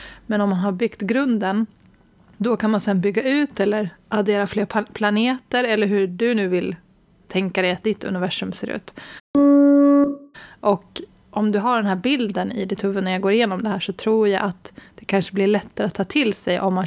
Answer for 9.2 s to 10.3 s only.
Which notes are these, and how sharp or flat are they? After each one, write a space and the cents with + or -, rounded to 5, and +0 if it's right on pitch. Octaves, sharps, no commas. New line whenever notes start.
C#4 +40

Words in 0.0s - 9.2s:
Men om man har byggt grunden då kan man sen bygga ut eller addera fler planeter eller hur du nu vill tänka dig att ditt universum ser ut.